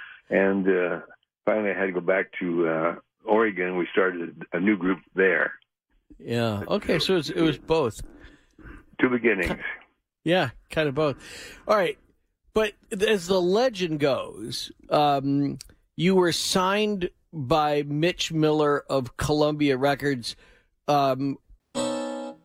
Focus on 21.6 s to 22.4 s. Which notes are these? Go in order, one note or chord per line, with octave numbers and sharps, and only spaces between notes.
B3 C#4 D#4 C5 E5 A5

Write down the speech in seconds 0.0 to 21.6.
and uh, finally I had to go back to uh, Oregon. We started a new group there. Yeah. Okay. So it was, it was both. Two beginnings. Yeah, kind of both. All right. But as the legend goes, um, you were signed by Mitch Miller of Columbia Records, um,